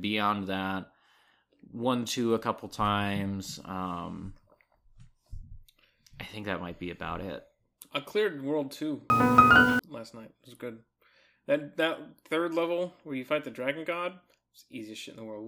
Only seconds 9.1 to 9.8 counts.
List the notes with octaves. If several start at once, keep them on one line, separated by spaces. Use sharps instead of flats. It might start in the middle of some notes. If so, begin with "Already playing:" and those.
Already playing: A#2 D#6
B3
D#6
F6
B3 F#6